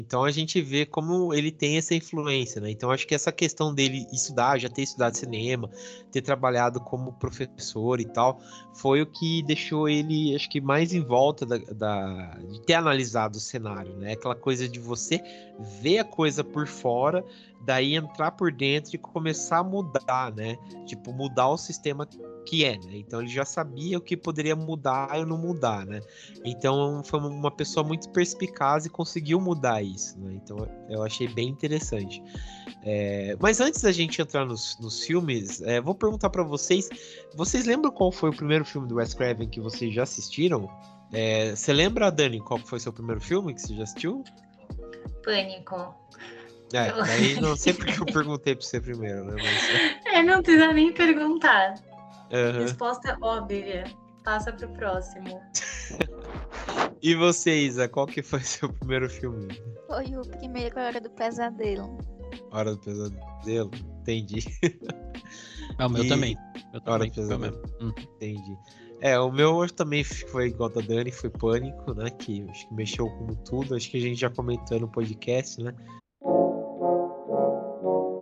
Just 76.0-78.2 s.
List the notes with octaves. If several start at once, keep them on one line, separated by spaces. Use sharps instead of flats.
A1 A2 F3 A3 C#4
F2 C#3 F3
C#2 C#3 F#3 A3
F#2 D#3 F#3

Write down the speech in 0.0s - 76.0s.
Então a gente vê como ele tem essa influência, né? Então acho que essa questão dele estudar, já ter estudado cinema, ter trabalhado como professor e tal, foi o que deixou ele, acho que mais em volta da, da- de ter analisado o cenário, né? Aquela coisa de você ver a coisa por fora, daí entrar por dentro e começar a mudar, né? Tipo, mudar o sistema que é, né? Então ele já sabia o que poderia mudar ou não mudar, né? Então foi uma pessoa muito perspicaz e conseguiu mudar isso, né? Então eu achei bem interessante. É, mas antes da gente entrar nos, nos filmes, é, vou perguntar para vocês: vocês lembram qual foi o primeiro filme do Wes Craven que vocês já assistiram? É, você lembra, Dani, qual foi seu primeiro filme que você já assistiu? Pânico. É, aí não sei porque eu perguntei pra você primeiro, né? Mas... É, não precisa nem perguntar. Uhum. Resposta óbvia. Passa pro próximo. E você, Isa, qual que foi seu primeiro filme? Foi o primeiro Hora do Pesadelo. Hora do Pesadelo? Entendi. É o meu E- também. Eu Hora também. do o Pesadelo. Hum. Entendi. É, o meu hoje também foi igual da Dani, foi Pânico, né? Que acho que mexeu com tudo. Acho que a gente já comentou no podcast, né?